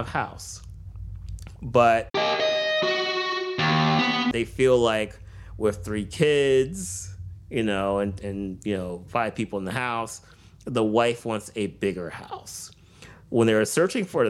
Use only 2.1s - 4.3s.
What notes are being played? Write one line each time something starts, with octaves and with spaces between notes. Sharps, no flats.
G4 D#5
D#5
F#4
D#2
B3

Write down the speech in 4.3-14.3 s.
they feel like with three kids, you know, and, and you know, five people in the house, the wife wants a bigger house. When they were searching for